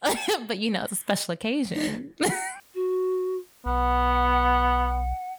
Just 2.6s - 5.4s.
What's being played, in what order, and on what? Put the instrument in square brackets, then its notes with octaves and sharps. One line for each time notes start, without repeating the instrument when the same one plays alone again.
[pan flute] F#4
[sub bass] B1 [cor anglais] B3 [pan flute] F#5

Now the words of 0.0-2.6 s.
but you know, it's a special occasion.